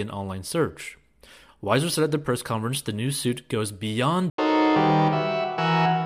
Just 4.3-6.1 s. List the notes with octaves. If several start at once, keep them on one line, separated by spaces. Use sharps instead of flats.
D#4 F#4 A4 A#4 C5 C#5
D#3 G3 G4 B4
F#4 E5
E3 F#4 A#4 F#5 G#5 E6